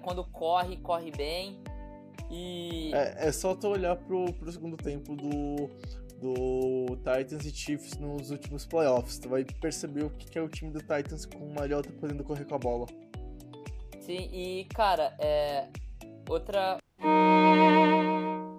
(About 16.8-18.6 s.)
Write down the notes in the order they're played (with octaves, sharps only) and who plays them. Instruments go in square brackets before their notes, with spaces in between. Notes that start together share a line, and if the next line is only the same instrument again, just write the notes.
[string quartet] F#3 D#4 A#4